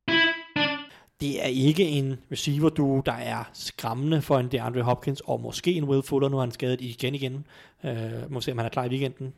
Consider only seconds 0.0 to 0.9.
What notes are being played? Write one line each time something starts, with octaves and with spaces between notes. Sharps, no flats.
E4
D4